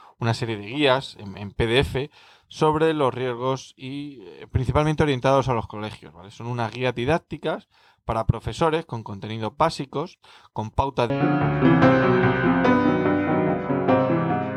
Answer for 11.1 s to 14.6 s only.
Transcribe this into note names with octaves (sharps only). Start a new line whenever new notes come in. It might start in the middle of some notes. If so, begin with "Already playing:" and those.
Already playing: C#3 C#4
D3 F3
D2
C3 E3
C2 C3 C4
B2 F#3
C2
C3 F3
G2 B3
D#3 F#3
G2
D#3 F#3
C#2
C#3 F#3
G#2 C3 C4
E3
G#2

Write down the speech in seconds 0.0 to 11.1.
una serie de guías en, en PDF sobre los riesgos y eh, principalmente orientados a los colegios, ¿vale? Son unas guías didácticas para profesores con contenidos básicos, con pautas